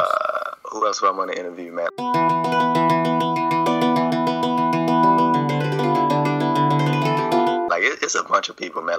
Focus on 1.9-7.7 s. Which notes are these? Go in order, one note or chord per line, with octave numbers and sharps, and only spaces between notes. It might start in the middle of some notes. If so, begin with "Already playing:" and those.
Already playing: G4
B3
E3
E3
B3
B4
B3
E3 E5
E3
B3
B3
E3
E3
B3 D5
B3
E3
E3
B3
B3
E3
E3
B3
G3
B3
D3
D3 C5
G3 B4
G4
B3 F4
D3 E4
D3 D4
G3 D4
B3 E4
D3
D3
C5
B3
B4
E3 A4
E3 G4
B3 F4
B3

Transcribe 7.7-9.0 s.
Like it, it's a bunch of people, man.